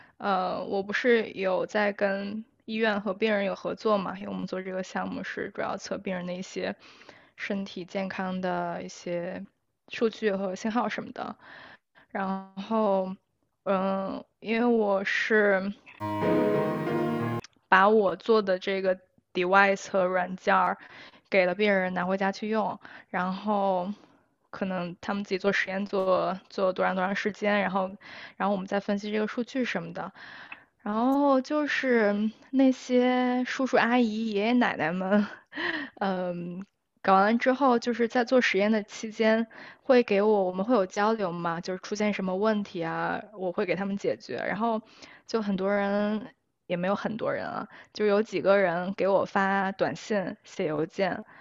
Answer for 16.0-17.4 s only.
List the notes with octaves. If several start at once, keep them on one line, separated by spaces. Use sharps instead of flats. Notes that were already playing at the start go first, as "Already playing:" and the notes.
Already playing: G#2
F3 G#3 B3 D#4
D#3
A#3 F4
A#2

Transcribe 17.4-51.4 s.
把我做的这个 device 和软件儿 给了病人拿回家去用，然后。可能他们自己做实验做做多长多长时间，然后然后我们再分析这个数据什么的，然后就是那些叔叔阿姨爷爷奶奶们，嗯，搞完之后就是在做实验的期间会给我我们会有交流嘛，就是出现什么问题啊，我会给他们解决，然后就很多人也没有很多人啊，就有几个人给我发短信、写邮件，